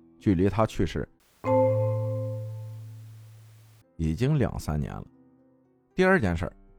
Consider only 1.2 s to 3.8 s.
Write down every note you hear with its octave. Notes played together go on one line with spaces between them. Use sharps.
A2 C4 C5 A5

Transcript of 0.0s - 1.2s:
距离他去世。